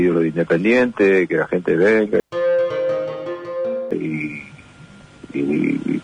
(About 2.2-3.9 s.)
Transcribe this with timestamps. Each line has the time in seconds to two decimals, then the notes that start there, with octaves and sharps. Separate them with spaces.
2.32 F3
2.59 F3
2.70 D#3
2.89 D#3
3.08 D#3
3.26 F3
3.45 F3
3.64 A#3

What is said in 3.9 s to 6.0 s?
y, y,